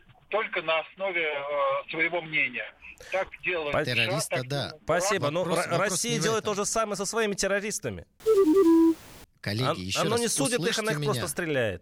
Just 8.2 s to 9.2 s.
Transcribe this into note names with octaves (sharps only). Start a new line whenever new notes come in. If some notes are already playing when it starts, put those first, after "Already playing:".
A4
G4
D#4
G4
E4